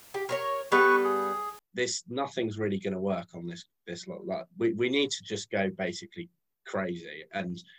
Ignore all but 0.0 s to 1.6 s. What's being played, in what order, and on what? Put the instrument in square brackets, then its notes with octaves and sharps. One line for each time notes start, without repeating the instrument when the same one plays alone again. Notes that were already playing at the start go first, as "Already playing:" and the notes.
[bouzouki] G4
A#4 C5 C#5
[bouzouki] G3 B3 A4 [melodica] B4 C#6
[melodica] G#4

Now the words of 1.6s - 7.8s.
this nothing's really going to work on this this lot. Like we, we need to just go basically crazy and